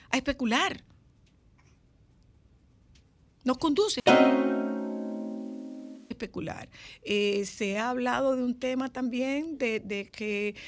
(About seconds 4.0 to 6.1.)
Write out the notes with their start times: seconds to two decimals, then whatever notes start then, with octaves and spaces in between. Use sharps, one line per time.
4.07 A3 C4 C#4 D#4 F#4 D#5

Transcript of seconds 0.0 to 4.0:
a especular. Nos conduce